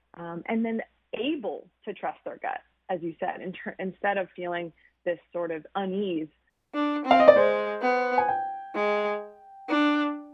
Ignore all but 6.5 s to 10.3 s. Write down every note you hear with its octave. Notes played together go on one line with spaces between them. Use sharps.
D4
C4
F5
D#5
D5
G#3 C5
B3
G#5
G5
G#3
D4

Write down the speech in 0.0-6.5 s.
um, and then able to trust their gut, as you said, ter- instead of feeling this sort of unease